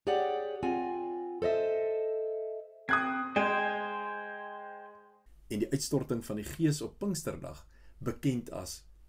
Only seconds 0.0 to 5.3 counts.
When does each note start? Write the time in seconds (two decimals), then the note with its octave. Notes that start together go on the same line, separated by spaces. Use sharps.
0.07 G4 G#4 C#5 D5 F#5
0.63 C4 F4 F#5 G#5
1.42 A4 C5 D#5 E5
2.89 C4 D#6 F#6 G#6
3.36 G#3 C5 G5 G#5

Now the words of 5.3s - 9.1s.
en die uitstorting van die Gees op Pinksterdag bekend as